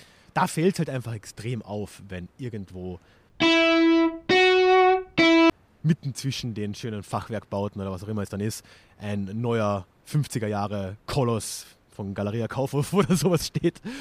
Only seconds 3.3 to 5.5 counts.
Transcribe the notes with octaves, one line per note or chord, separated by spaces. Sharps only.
E4
F#4
E4